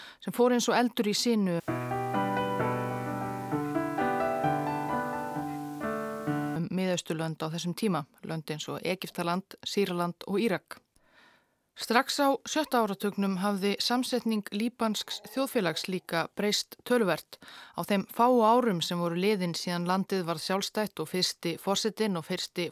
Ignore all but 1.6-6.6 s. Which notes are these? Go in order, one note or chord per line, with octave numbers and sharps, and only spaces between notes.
B2 E4
G4
G3 D4 B4
B4
B2 A4
G4
G3 D4
G4
D3 A4
E4
B3 D4 G4
E5
D3 G5
A5
B3 D4 B5
A5
D3 G5
A3 D4
D3